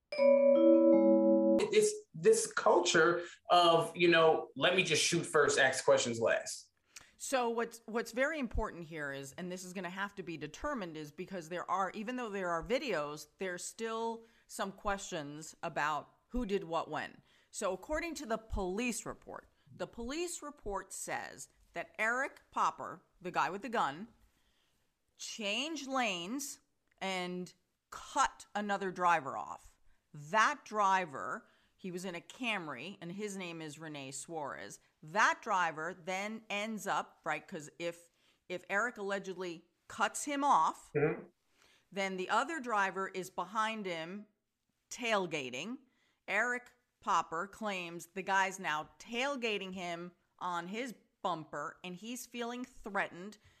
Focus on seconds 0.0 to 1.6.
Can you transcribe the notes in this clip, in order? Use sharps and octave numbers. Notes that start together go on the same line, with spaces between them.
D5
B3 C#5
B3
E4
B3
G#3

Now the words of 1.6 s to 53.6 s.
It, it's this culture of you know, let me just shoot first, ask questions last. So what's what's very important here is, and this is going to have to be determined, is because there are, even though there are videos, there's still some questions about who did what when. So according to the police report, the police report says that Eric Popper, the guy with the gun, changed lanes and cut another driver off. That driver, he was in a Camry, and his name is Rene Suarez. That driver then ends up right because if if Eric allegedly cuts him off, then the other driver is behind him tailgating. Eric Popper claims the guy's now tailgating him on his bumper and he's feeling threatened.